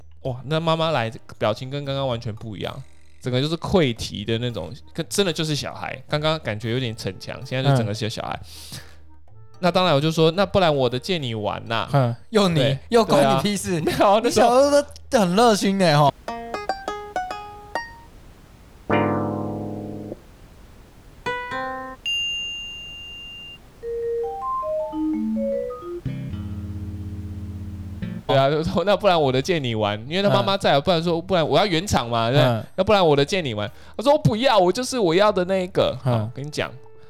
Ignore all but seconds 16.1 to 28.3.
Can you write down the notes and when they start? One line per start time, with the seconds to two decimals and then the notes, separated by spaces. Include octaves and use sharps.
16.28 A#3
16.54 G#4
16.69 G5
16.88 G#4
17.16 F#5
17.31 G#4
17.75 A#5
18.90 G#2 D3 B3 F4 D5 A#5
21.26 B4
21.51 C4
22.06 F7
23.83 A#4
24.02 A#4
24.23 G5
24.42 C6
24.62 D#5
24.80 A5
24.93 D#4
25.13 A3
25.36 C#5
25.52 B4
25.70 D#6
25.82 F4
26.05 C3 E3 G3
26.30 F2 G#2
28.02 A2 F3 G3